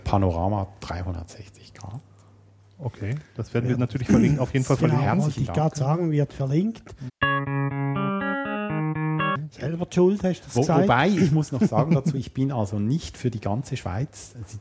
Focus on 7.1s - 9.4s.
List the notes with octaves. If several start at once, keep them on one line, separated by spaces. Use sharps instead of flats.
C#3 C#5
C#3
C#3
G3
C#4
G#3
D#3
D#3
G3 C#5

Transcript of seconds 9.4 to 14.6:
Selber die schuld, hast du das Wo, gesagt? wobei, ich muss noch sagen dazu, ich bin also nicht für die ganze Schweiz, also